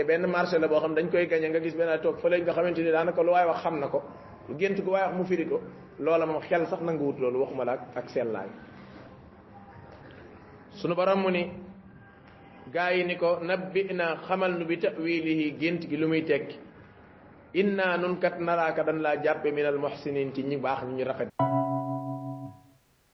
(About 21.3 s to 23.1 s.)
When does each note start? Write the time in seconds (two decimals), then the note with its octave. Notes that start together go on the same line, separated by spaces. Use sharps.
21.39 C3 C#4 E5 F#5 B5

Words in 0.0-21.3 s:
Benn marché la boo xam dañ koy gañe nga gis benn toog fële nga xamante ni daanaka lu waay wax xam na ko. Lu gént gu waay wax mu firi ko loola moom xel sax nangu wut loolu waxuma la ak sellaay sunu borom mu ni gaa yi ni ko nabbina xamal nu bi ta'wilihi gént gi lu muy tekki. Inna nun kat naraaka dan laa jàppe min al muhsinin ci ñi baax ñu rafet